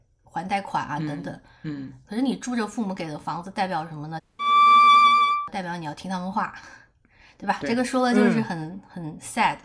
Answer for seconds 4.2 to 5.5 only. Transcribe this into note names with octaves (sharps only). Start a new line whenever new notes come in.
D6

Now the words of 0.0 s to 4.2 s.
还贷款啊等等。嗯可是你住着父母给的房子，代表什么呢？